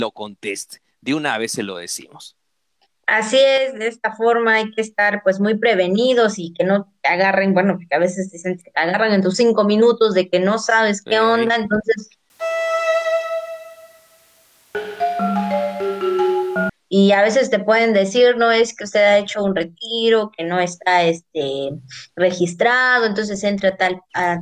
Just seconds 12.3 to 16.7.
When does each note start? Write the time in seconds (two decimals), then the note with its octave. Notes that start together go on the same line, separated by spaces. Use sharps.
12.41 E5
14.75 G#4
15.00 F5
15.19 G3
15.36 G#5
15.51 D5
15.80 G4
16.01 F#4
16.19 G#5
16.56 F#3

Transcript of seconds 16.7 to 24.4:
y a veces te pueden decir, no es que usted ha hecho un retiro, que no está este registrado, entonces entra a tal, a